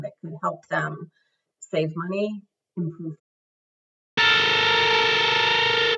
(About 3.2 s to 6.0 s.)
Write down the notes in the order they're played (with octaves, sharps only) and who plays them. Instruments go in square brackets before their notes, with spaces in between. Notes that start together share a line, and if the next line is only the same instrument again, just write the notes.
[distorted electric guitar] A4 A#4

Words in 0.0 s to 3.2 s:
that could help them save money, improve